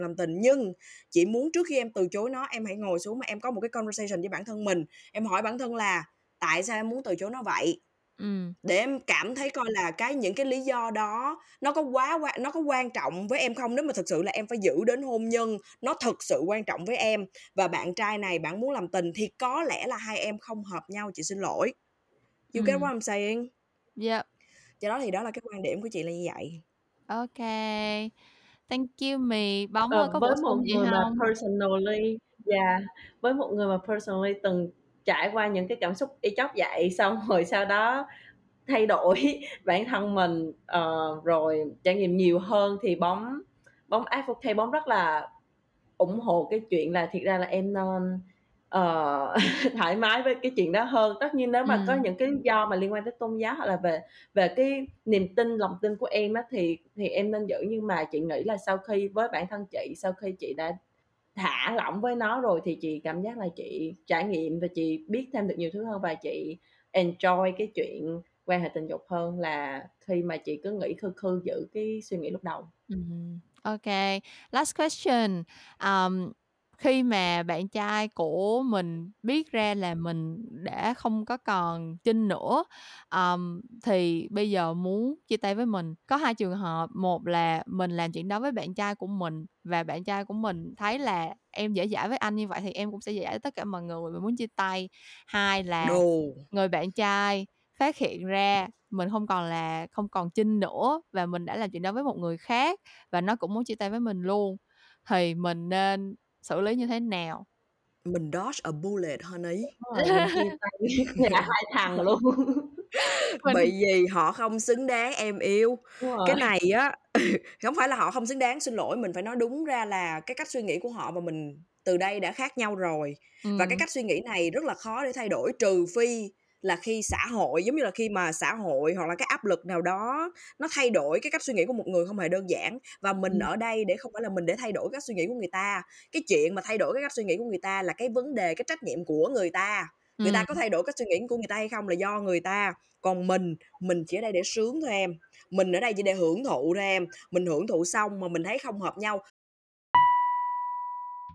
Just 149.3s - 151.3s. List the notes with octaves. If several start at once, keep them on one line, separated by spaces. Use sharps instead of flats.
B5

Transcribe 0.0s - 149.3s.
làm tình. Nhưng chị muốn trước khi em từ chối nó em hãy ngồi xuống mà em có một cái conversation với bản thân mình. Em hỏi bản thân là tại sao em muốn từ chối nó vậy? Ừ. để em cảm thấy coi là cái những cái lý do đó nó có quá nó có quan trọng với em không? Nếu mà thực sự là em phải giữ đến hôn nhân nó thực sự quan trọng với em và bạn trai này bạn muốn làm tình thì có lẽ là hai em không hợp nhau chị xin lỗi. You ừ. get what I'm saying? Yep. Do đó thì đó là cái quan điểm của chị là như vậy Ok. Thank you mì. Bóng ơi, Ờ, có với bổ một sung gì người mà hông? personally yeah, với một người mà personally từng trải qua những cái cảm xúc y chóc vậy, xong rồi sau đó thay đổi bản thân mình, ờ, rồi trải nghiệm nhiều hơn thì bóng bóng advocate bóng rất là ủng hộ cái chuyện là thiệt ra là em nên ờ, thoải mái với cái chuyện đó hơn. Tất nhiên nếu mà có những cái do mà liên quan tới tôn giáo hoặc là về về cái niềm tin lòng tin của em á thì thì em nên giữ. Nhưng mà chị nghĩ là sau khi với bản thân chị sau khi chị đã thả lỏng với nó rồi thì chị cảm giác là chị trải nghiệm và chị biết thêm được nhiều thứ hơn và chị enjoy cái chuyện quan hệ tình dục hơn là khi mà chị cứ nghĩ khư khư giữ cái suy nghĩ lúc đầu. Ừm, ô Last question, um, khi mà bạn trai của mình biết ra là mình đã không có còn chinh nữa um, thì bây giờ muốn chia tay với mình. Có hai trường hợp một là mình làm chuyện đó với bạn trai của mình và bạn trai của mình thấy là em dễ dãi với anh như vậy thì em cũng sẽ dễ dãi với tất cả mọi người và muốn chia tay. Hai là no. người bạn trai phát hiện ra mình không còn là không còn chinh nữa và mình đã làm chuyện đó với một người khác và nó cũng muốn chia tay với mình luôn. Thì mình nên xử lý như thế nào? Mình dodge a bullet honey. Cả hai thằng luôn. Bởi vì họ không xứng đáng em yêu. Cái này á không phải là họ không xứng đáng xin lỗi. Mình phải nói đúng ra là cái cách suy nghĩ của họ và mình từ đây đã khác nhau rồi. Ừ. và cái cách suy nghĩ này rất là khó để thay đổi trừ phi là khi xã hội giống như là khi mà xã hội hoặc là cái áp lực nào đó nó thay đổi cái cách suy nghĩ của một người không hề đơn giản. Và mình ừ. ở đây để không phải là mình để thay đổi cách suy nghĩ của người ta. Cái chuyện mà thay đổi cái cách suy nghĩ của người ta là cái vấn đề cái trách nhiệm của người ta. Người ừ. ta có thay đổi cách suy nghĩ của người ta hay không là do người ta. Còn mình mình chỉ ở đây để sướng thôi em. Mình ở đây chỉ để hưởng thụ thôi em. Mình hưởng thụ xong mà mình thấy không hợp nhau.